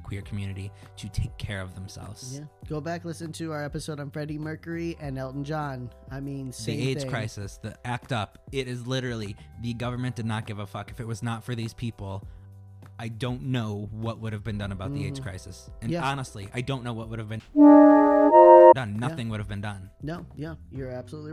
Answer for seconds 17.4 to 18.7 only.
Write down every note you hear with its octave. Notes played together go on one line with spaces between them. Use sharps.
D4 G#4 D#5
F4 C5 D#5 A#5